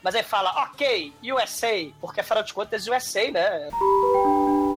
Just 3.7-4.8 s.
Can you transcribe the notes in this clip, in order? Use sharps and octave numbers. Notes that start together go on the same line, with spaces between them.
A#5
G4 B5
B4
G5
D4
D4